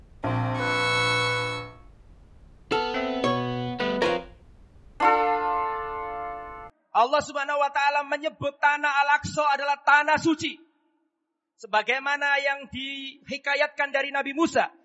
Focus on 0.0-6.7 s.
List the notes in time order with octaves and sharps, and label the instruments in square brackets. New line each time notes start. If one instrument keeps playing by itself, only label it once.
[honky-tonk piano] A#1 [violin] C4
[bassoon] B4 [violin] C#6 E6
[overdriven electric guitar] B3 [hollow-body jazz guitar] A4 [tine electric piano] F6
[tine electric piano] C4 E5
[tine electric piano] B2 [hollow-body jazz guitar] C#5
[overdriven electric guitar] G3 A3 [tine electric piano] B3 B4
[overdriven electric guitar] F3 C4 [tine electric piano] F4 C#5 [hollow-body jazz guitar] A#4 B4 F5
[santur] D4 F4 A4